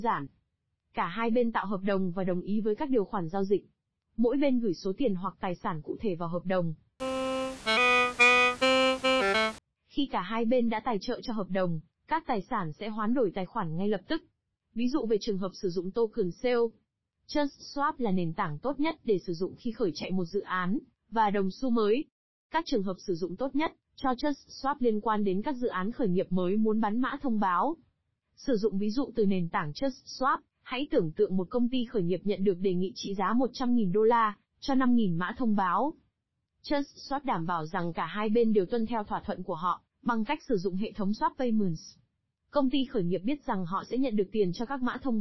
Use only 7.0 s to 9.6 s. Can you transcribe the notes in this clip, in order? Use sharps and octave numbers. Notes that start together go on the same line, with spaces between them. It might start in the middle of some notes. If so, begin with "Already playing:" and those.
Already playing: C4
A3
B3
B3
C4
C4
G3
A3